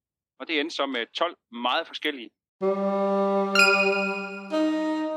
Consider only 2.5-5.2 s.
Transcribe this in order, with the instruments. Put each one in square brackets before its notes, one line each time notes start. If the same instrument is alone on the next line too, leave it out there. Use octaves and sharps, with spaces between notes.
[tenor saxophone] G3
[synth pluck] F6 D#7
[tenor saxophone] D#4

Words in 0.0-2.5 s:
Og det endte så med 12 meget forskellige,